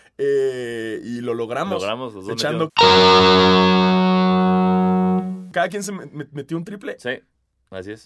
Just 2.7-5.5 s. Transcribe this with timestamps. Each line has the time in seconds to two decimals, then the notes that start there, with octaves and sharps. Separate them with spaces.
2.79 F#3 A#4 A#5